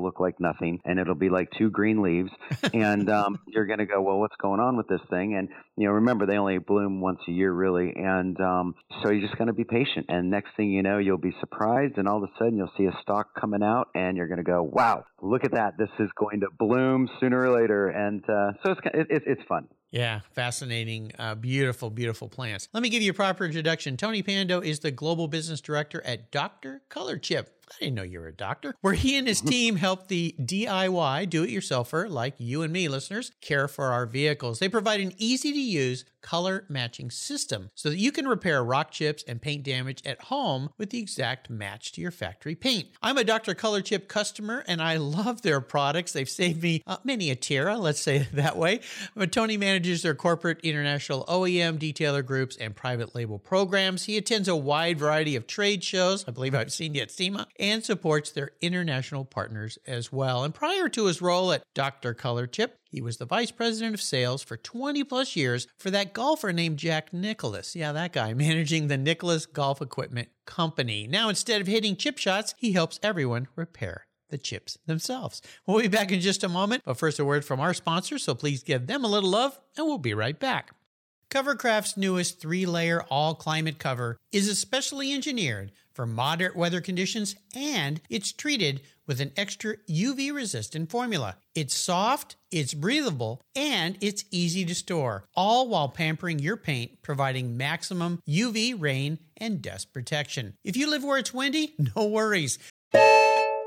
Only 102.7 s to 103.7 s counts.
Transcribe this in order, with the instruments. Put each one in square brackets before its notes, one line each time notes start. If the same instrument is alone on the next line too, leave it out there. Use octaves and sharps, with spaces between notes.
[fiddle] A4 A5 [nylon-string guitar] C#5 D#5